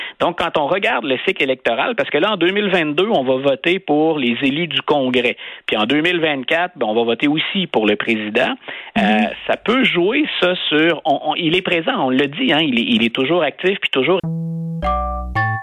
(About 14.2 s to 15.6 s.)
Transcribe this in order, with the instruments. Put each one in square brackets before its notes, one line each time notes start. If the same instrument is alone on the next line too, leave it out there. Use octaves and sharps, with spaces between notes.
[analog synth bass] E3
[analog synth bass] B1 [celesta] D5 F#5 D6
[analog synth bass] A2 [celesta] G5 C#6 A6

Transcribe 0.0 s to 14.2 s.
Donc, quand on regarde le cycle électoral, parce que là, en 2022, on va voter pour les élus du Congrès. Puis en 2024, ben, on va voter aussi pour le président. Euh, ça peut jouer ça sur... on- on- il est présent, on le dit, hein, il, est, toujours actif puis toujours